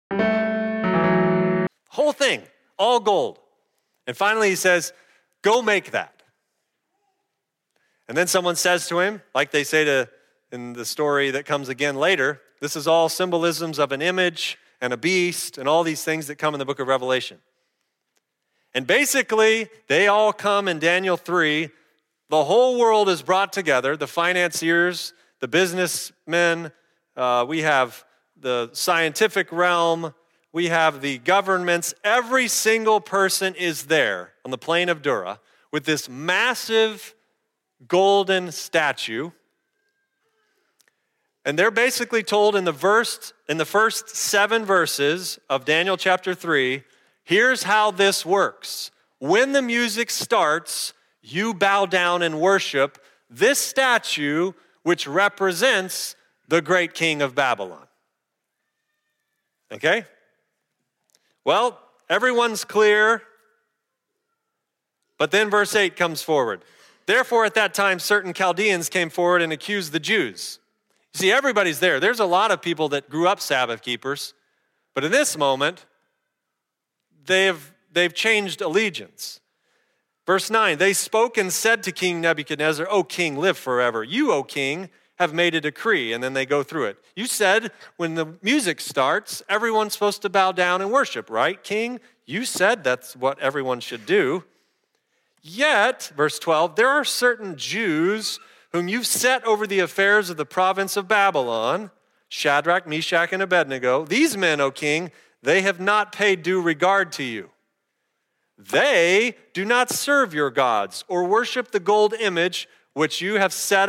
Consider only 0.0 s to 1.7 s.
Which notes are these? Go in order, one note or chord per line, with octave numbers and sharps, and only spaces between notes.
G3
A3
F#3
E3
F#3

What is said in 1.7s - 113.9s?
whole thing, all gold. And finally he says, Go make that. And then someone says to him, like they say to in the story that comes again later, this is all symbolisms of an image and a beast and all these things that come in the book of Revelation. And basically, they all come in Daniel 3. The whole world is brought together the financiers, the businessmen, uh, we have the scientific realm, we have the governments. Every single person is there on the plain of Dura with this massive golden statue and they're basically told in the verse in the first 7 verses of Daniel chapter 3, here's how this works. When the music starts, you bow down and worship this statue which represents the great king of Babylon. Okay? Well, everyone's clear. But then verse 8 comes forward. Therefore, at that time, certain Chaldeans came forward and accused the Jews See, everybody's there. There's a lot of people that grew up Sabbath keepers, but in this moment, they've, they've changed allegiance. Verse 9 They spoke and said to King Nebuchadnezzar, O king, live forever. You, O king, have made a decree. And then they go through it. You said when the music starts, everyone's supposed to bow down and worship, right, king? You said that's what everyone should do. Yet, verse 12, there are certain Jews whom you've set over the affairs of the province of Babylon Shadrach, Meshach, and Abednego. These men, O king, they have not paid due regard to you. They do not serve your gods or worship the gold image which you have set